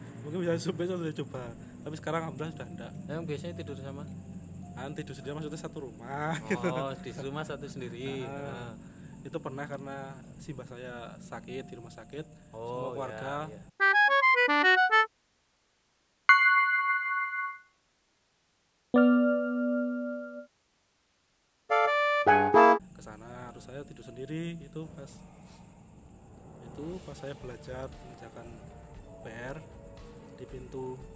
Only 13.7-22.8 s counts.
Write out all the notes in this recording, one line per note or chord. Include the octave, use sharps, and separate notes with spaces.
G4
G#5
C#5
C6
B4
D4
F#4
F#5
A4
C#6 F#6 C7
B3 D5 F6
A4 D5 F5
D5
G2 G#4 F#5 G#5
A#3 E4 G#4 A5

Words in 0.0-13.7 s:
Mungkin bisa besok saya coba tapi sekarang alhamdulillah sudah enggak. Emang biasanya tidur sama? Kan tidur sendirian maksudnya satu rumah gitu. oh di rumah satu sendiri. Nah, Nah. itu pernah karena si mbah saya sakit di rumah sakit Oh, semua keluarga iya, iya.